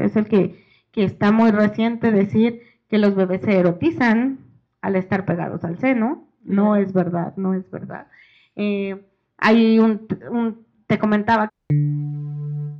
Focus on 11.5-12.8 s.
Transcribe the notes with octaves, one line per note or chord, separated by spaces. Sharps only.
D3